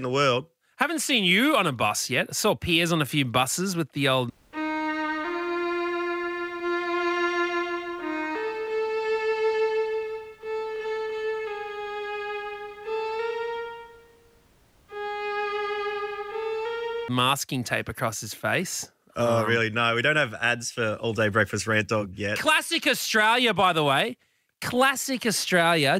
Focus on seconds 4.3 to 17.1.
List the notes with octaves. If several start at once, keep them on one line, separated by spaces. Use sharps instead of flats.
D#4
F4
F4
D#4
A4
A4
A4
A4
A4
G#4
A4
A#4
G#4
A4
A#4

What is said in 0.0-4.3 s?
the world. Haven't seen you on a bus yet. I saw Piers on a few buses with the old